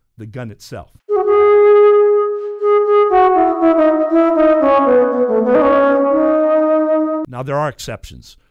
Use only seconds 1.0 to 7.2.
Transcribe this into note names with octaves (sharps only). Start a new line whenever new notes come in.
G#4
F#4
G#4
G#4
G#4
F#4
E4
E4
D#4
E4
D#4
C#4
B3
B3
A3
B3
D#4
C#4
D#4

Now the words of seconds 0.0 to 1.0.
the gun itself.